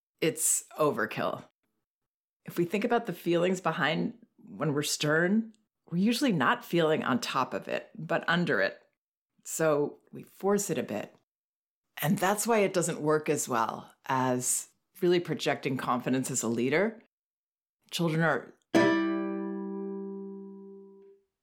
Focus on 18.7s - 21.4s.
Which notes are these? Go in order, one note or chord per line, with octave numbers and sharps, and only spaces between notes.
G3 E4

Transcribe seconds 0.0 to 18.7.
it's overkill. If we think about the feelings behind when we're stern, we're usually not feeling on top of it, but under it. So we force it a bit. And that's why it doesn't work as well as really projecting confidence as a leader. Children are